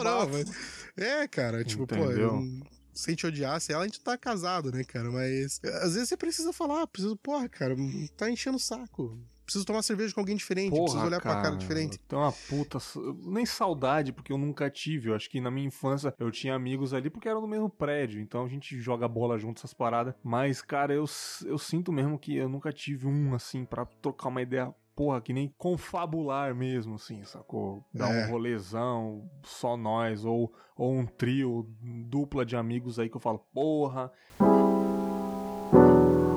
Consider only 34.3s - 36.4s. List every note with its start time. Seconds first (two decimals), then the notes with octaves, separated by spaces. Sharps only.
34.40 G3 C4 E4 G#4
35.72 E2 B2 F#3 B3 D4